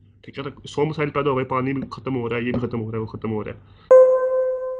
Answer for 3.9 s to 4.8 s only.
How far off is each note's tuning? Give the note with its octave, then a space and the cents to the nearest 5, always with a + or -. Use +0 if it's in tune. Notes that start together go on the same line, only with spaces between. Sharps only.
C5 -25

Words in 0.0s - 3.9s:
ٹھیک ہے نا؟ سو مسائل پیدا ہو گئے پانی بھی ختم ہو رہا ہے یہ بھی ختم ہو رہا ہے وہ ختم ہو رہا ہے۔